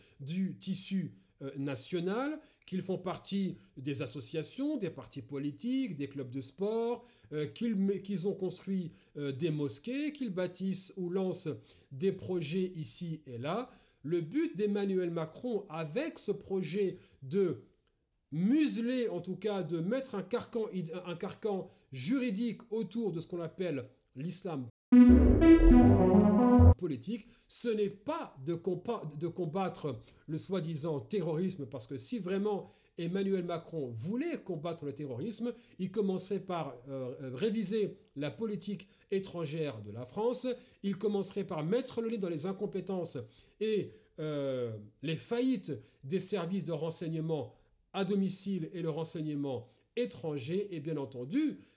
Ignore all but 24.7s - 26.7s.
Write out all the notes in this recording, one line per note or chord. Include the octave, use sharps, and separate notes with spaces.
B3
D2
G1
E4
E1
B3
G2
F#3
G#3
B3
F2